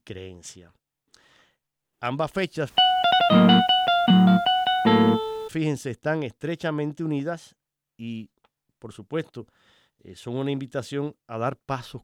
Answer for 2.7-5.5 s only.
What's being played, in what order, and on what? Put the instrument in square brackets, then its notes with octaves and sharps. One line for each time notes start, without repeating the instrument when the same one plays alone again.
[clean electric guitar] F#5
F5
F#5
F5
A2 F#3 A#3 D#5
F#5
F#5
F5
A2 F#3 A#3 F#5
F5
F#5
F#5
A2 F#3 A#3 A4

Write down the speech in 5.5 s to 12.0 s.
fíjense, están estrechamente unidas y, por supuesto, eh, son una invitación a dar pasos